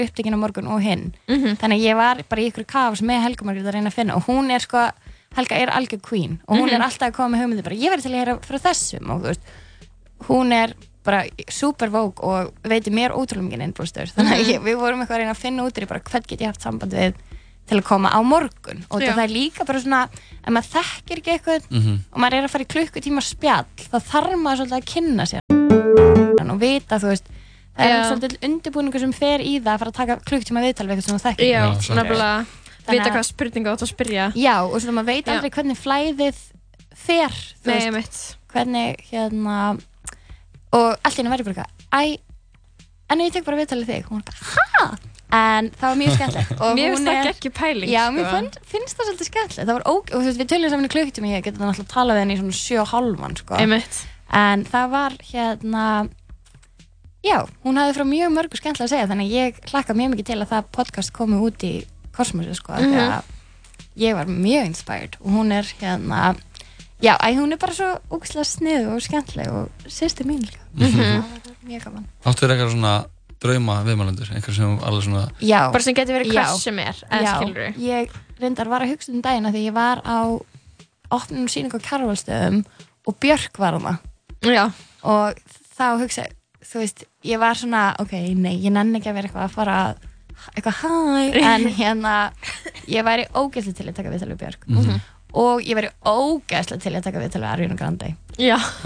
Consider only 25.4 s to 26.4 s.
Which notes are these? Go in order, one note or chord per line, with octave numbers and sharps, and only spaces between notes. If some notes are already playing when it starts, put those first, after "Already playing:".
D4
A3
E2
A3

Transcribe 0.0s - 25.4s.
upptekinn á morgun og hinn. Þannig að ég var bara í ykkur kafs með Helga Margrét að reyna að finna. Og hún er sko, Helga er algjör queen. Og hún er alltaf að koma með hugmyndi bara, ég verði til að heyra frá þessum. Og þú veist, hún er bara super vók og veitir mér ótrúlega mikið innblóstur þannig að ég, við vorum eitthvað að reyna að finna út í bara hvern get ég haft samband við til að koma á morgun. Og það er líka bara svona ef maður þekkir ekki eitthvað Mhm. og maður er að fara í klukkutíma spjall þá þarf maður svolítið að kynna sér